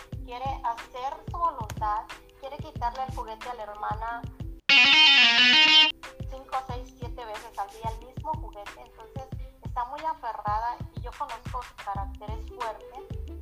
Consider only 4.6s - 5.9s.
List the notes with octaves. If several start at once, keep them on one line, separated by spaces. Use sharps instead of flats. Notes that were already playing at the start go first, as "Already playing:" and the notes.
C#4
B3
C#4
D#4
C#4
B3
A#3
B3
D#4
D#4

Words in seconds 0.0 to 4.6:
quiere hacer su voluntad, quiere quitarle el juguete a la hermana